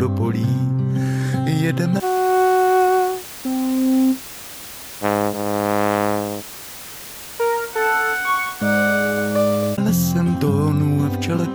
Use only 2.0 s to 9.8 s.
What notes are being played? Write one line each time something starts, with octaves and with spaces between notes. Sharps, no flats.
F#4
C4
G#2
G#2
A#4
A4 F#5
C#6
G#2 D5 F#5
D5